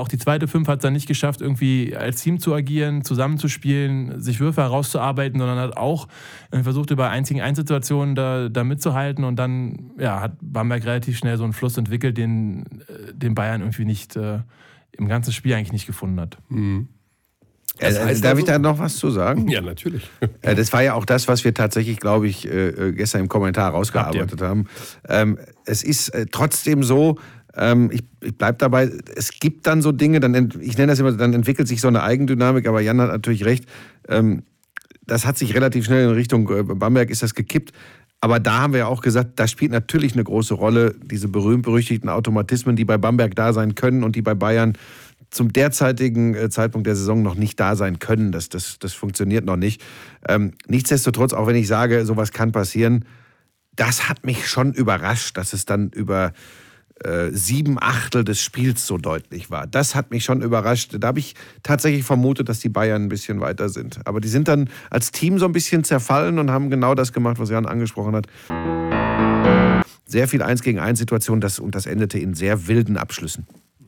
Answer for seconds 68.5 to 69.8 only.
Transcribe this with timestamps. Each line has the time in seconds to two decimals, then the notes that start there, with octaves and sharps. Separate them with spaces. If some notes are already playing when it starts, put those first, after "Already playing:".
Already playing: E2
68.65 E3
68.91 A1
69.19 A2
69.44 B1 B4